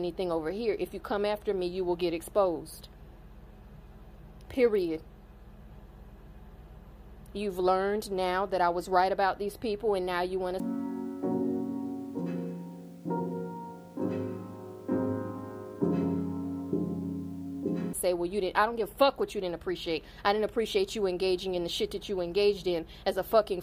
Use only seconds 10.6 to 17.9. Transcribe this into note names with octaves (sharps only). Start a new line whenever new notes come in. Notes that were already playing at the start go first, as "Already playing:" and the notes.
Already playing: F#3 A#3 C#4
F#3 A#3 C#4 F#4 A#4
F3 C4 F#4 A#4
F3 C4 F#4 A#4
G#2 F#3 C4
G#2 F#3 C4
F#2 C#3 F3 G#3
F#2 C#3 F3 G#3
F3 G#3 C4